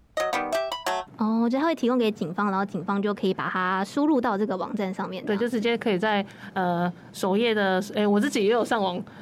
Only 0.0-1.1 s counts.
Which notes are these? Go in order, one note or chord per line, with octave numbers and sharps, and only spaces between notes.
F#3 D#5
D#3 G3 B3
G4 E5
B5
F#3 A3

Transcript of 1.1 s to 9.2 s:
哦，就他会提供给警方，然后警方就可以把它输入到这个网站上面。对，就直接可以在呃首页的，哎、欸，我自己也有上网